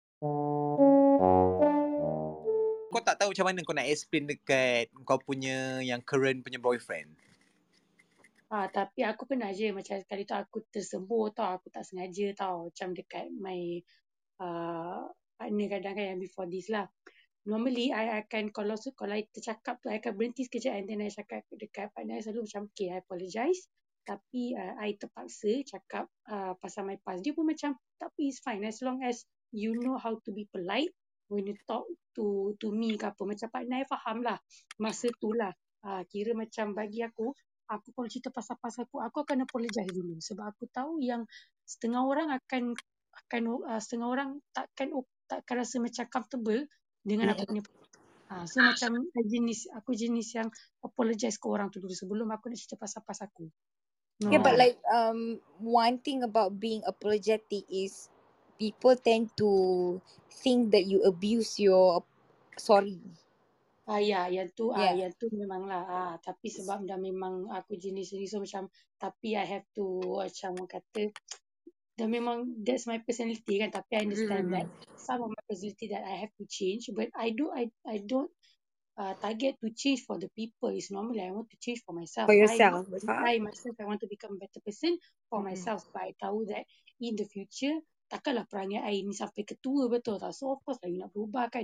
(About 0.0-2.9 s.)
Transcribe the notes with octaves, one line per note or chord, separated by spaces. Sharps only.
D3
C#4
F#2
D4
D#2
A4